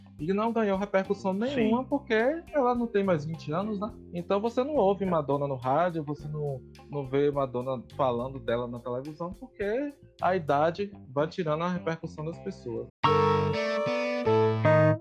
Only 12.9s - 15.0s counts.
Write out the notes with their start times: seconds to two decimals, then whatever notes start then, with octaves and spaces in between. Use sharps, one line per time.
13.04 G2 D3 A4 A#4 A#5 C#6 E6
13.54 A3 D5
13.87 B3
14.26 A2 E4 A4
14.65 D#3 D#4